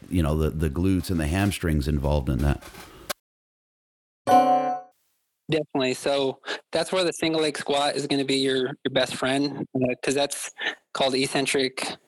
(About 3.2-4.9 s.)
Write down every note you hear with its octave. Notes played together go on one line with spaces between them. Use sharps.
D3 C4 C#5 F#5